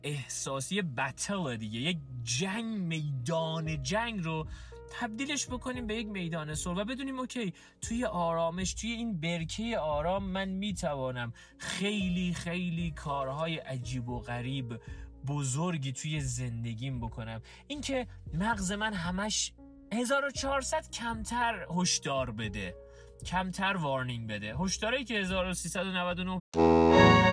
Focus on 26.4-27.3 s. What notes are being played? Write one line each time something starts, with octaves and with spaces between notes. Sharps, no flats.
E2
A1 F#3 C#5 F#5 A#5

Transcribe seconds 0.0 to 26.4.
احساسی بتل دیگه یک جنگ میدان جنگ رو تبدیلش بکنیم به یک میدان صلح و بدونیم اوکی توی آرامش توی این برکه آرام من می‌توانم خیلی خیلی کارهای عجیب و غریب بزرگی توی زندگیم بکنم. اینکه مغز من همش 1400 کمتر هشدار بده کمتر وارنینگ بده. هشدارایی که 1399